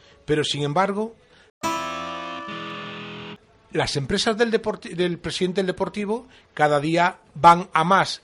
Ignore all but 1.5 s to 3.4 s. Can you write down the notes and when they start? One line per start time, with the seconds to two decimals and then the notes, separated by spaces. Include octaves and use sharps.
1.64 C4 E4 F4 D5
2.48 E3 G#3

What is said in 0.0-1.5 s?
Pero sin embargo,